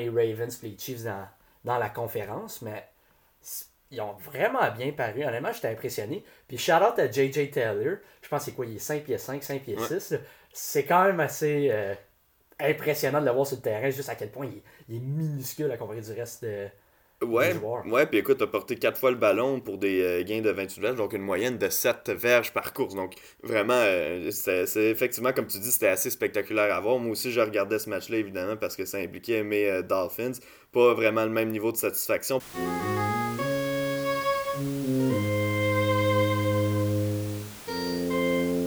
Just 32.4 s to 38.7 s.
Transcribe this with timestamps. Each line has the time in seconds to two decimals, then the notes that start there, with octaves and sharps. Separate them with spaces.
32.54 F2 F#4
32.66 G#4
32.81 G#2 F#4
32.97 G#4
33.11 A#2
33.39 C#3 C#5
34.54 C#3
34.83 C3
35.00 A#4
35.10 G#2 C5
37.68 F2 A#4
38.10 C5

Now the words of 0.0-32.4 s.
les Ravens et les Chiefs dans, dans la conférence, mais ils ont vraiment bien paru. Honnêtement, j'étais impressionné. Puis shout out à JJ Taylor. Je pense c'est quoi, il est 5 pieds 5, 5 pieds 6. C'est quand même assez euh, impressionnant de le voir sur le terrain, juste à quel point il, il est minuscule à comparer du reste de, Ouais, ouais, puis écoute, t'as porté 4 fois le ballon pour des euh, gains de 28 verges, donc une moyenne de 7 verges par course. Donc vraiment, euh, c'est effectivement, comme tu dis, c'était assez spectaculaire à voir. Moi aussi, je regardais ce match-là, évidemment, parce que ça impliquait mes euh, Dolphins. Pas vraiment le même niveau de satisfaction.